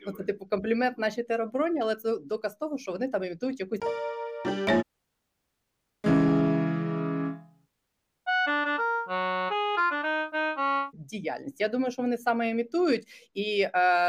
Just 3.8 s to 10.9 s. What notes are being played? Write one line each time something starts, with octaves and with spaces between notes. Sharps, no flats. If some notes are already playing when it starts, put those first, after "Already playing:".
A#4 D5
G3 D4 G4
G#2 F3 A#3 C#5 E5
C#3 E3 G#3
F#5
D4
D4
A#4
F#3
G#4
F4
D4
D#4
D#4
C#4